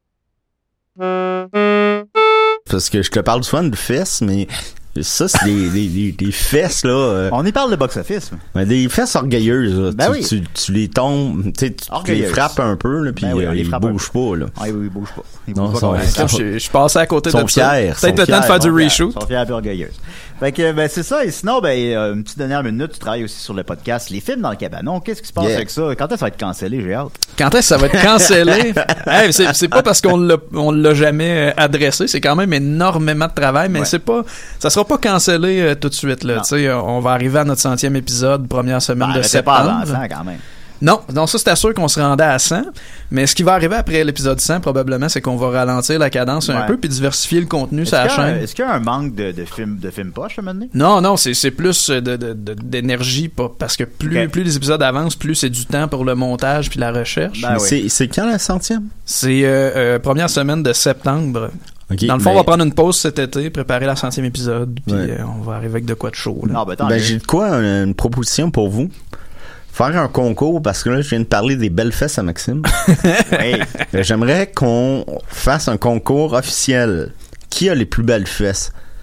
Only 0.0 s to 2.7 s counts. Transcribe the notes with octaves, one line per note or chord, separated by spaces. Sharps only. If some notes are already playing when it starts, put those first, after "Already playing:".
F#3
G#3
A4